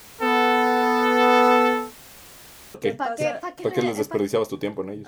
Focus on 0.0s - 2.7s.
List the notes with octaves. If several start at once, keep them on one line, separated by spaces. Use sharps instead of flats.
B3 A4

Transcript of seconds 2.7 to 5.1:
¿para qué, les desperdiciabas tu tiempo en ellos?